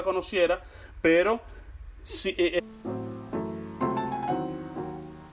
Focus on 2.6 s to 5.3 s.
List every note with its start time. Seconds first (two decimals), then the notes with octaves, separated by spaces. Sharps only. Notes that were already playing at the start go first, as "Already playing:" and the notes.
Already playing: A3
2.85 A1 A2 F#3 C4
3.33 F#2 E3 A3
3.81 C#2 C3 F#3 A3 C4 C6
3.97 A5
4.12 G#5
4.23 G#5
4.28 E2 D#3 F#3 C4 F#5
4.76 D#2 D#3 F#3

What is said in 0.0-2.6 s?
conociera, pero si, eh,